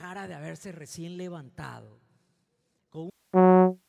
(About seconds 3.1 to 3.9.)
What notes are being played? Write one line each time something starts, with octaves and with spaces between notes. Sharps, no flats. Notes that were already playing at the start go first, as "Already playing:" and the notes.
F#3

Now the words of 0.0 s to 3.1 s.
cara de haberse recién levantado, con